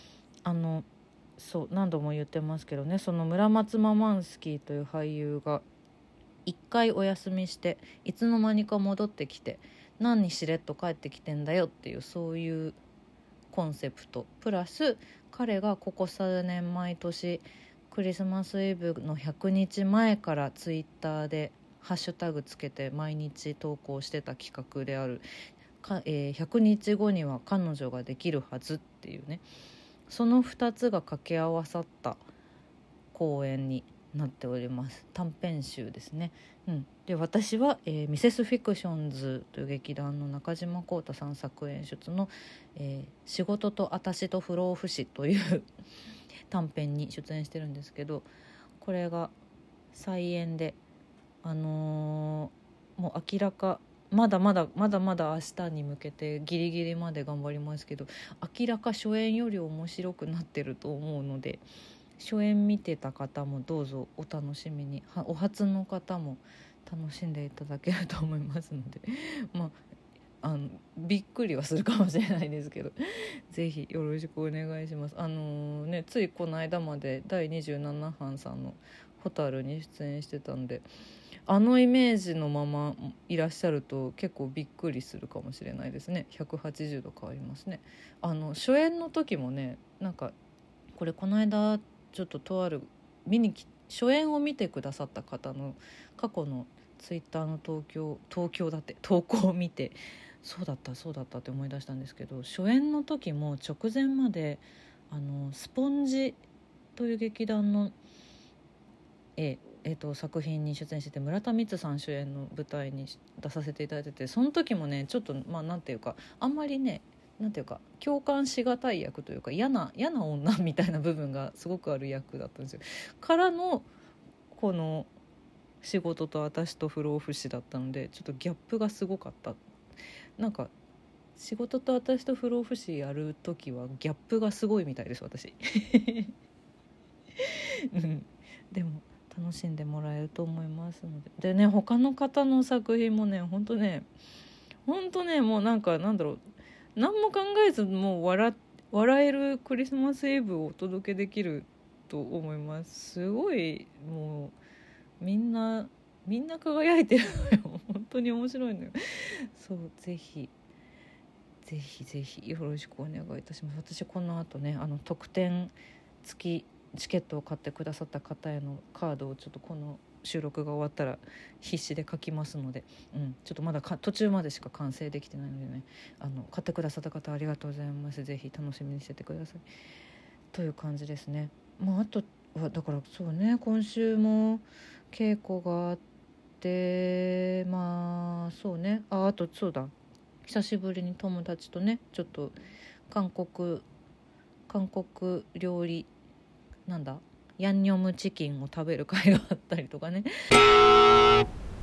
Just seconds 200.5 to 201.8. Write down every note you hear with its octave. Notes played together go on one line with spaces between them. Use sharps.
A#2 G#4 F#5 E6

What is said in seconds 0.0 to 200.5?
あのそう何度も言ってますけどね。その村松ママンスキーという俳優が一回お休みしていつの間にか戻ってきて何にしれっと帰ってきてんだよっていうそういうコンセプト。プラス彼がここ数年毎年 クリスマスイブの100日前からツイッターでハッシュタグつけて毎日投稿してた企画である。か、えー、100日後には彼女ができるはずっていうね。その2つが掛け合わさった 公演になっております。短編集ですね、うん、で私は、えー、ミセスフィクションズという劇団の中島浩太さん作演出の、えー、仕事と私と不老不死という短編に出演してるんですけどこれが再演であのー、もう明らかまだまだまだまだ明日に向けてギリギリまで頑張りますけど明らか初演より面白くなってると思うので初演見てた方もどうぞお楽しみにお初の方も楽しんでいただけると思いますのでまああのびっくりはするかもしれないですけど是非よろしくお願いします。あのー、ねついこの間まで第27版さんの「蛍」に出演してたんであのイメージのまま いらっしゃると結構びっくりするかもしれないですね180度変わりますね あの初演の時もねなんかこれこの間ちょっととある見に初演を見てくださった方の過去のツイッターの東京東京だって投稿を見てそうだったそうだったって思い出したんですけど初演の時も直前まであのスポンジという劇団のええーと、作品に出演してて村田光さん主演の舞台に出させていただいててその時もねちょっとまあなんていうかあんまりねなんていうか共感しがたい役というか嫌な嫌な女みたいな部分がすごくある役だったんですよ。からのこの仕事と私と不老不死だったのでちょっとギャップがすごかった。なんか仕事と私と不老不死やる時はギャップがすごいみたいです私、うん、でも楽しんでもらえると思いますので。でね他の方の作品もねほんとねほんとねもうなんかなんだろう。何も考えずもう笑笑えるクリスマスイブをお届けできると思います。すごいもうみんなみんな輝いてるのよ。本当に面白いのよ。そうぜひぜひぜひよろしくお願いいたします。私この後ねあの特典付きチケットを買ってくださった方へのカードをちょっとこの収録が終わったら必死で書きますので、うん、ちょっとまだ途中までしか完成できてないのでねあの買ってくださった方ありがとうございます。是非楽しみにしててください。という感じですね。まああとだからそうね今週も稽古があってまあそうね。ああとそうだ。久しぶりに友達とねちょっと韓国韓国料理なんだ？ヤンニョムチキンを食べる会があったりとかね。